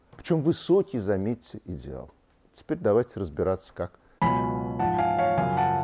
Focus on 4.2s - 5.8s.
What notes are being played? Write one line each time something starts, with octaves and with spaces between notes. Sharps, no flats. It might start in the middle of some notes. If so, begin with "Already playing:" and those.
C#2 B2 F#3 G#5 B5
G#2 F3 F#5 A5
F5 G#5
C#5 F5
F#2 C#3 F3 F5 G#5
F#5 A5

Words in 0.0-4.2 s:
Причем высокий, заметьте, идеал. Теперь давайте разбираться, как